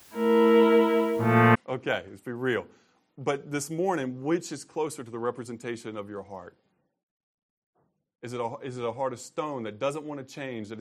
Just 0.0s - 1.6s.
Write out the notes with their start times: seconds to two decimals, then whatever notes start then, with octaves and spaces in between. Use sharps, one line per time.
0.14 A3 E4 A#4
1.20 A#2 F3 A3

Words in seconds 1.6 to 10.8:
Okay, let's be real. But this morning, which is closer to the representation of your heart? Is it a, is it a heart of stone that doesn't want to change, that